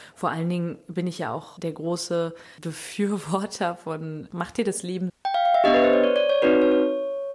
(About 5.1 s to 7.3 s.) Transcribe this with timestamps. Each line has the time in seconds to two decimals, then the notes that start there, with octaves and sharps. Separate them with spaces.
5.25 G5
5.34 F5
5.45 F5
5.54 E5
5.64 B3 D4 G4 D#5
5.74 B4
5.84 C5
5.93 C#5
6.04 D5
6.16 D5
6.29 C#5
6.42 C4 D#4 F#4 B4
6.62 C#5
6.72 C#5